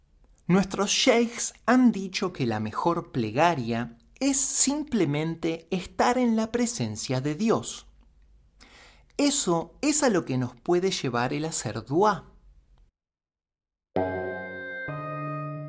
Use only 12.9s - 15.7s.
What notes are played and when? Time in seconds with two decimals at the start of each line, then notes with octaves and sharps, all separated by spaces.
13.96 F#2 C5
14.88 D3 D#5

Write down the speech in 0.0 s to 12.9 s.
Nuestros sheikhs han dicho que la mejor plegaria es simplemente estar en la presencia de Dios. Eso es a lo que nos puede llevar el hacer dua.